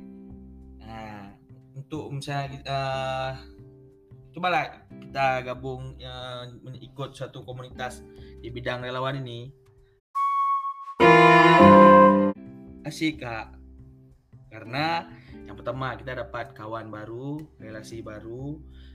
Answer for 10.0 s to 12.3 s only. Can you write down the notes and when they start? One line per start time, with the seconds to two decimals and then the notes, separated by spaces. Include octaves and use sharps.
10.15 C#6
11.00 E3 F4 A#4 B5
11.59 G2 C5